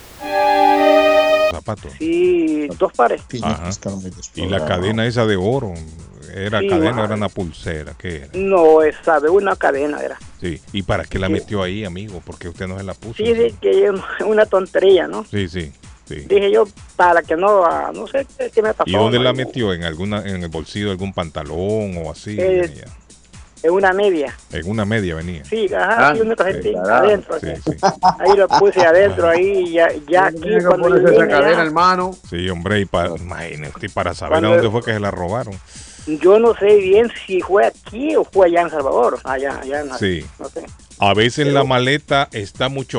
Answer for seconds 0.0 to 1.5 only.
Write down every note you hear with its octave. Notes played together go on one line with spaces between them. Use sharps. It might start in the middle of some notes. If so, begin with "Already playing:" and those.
D4 G4 G#5
D#5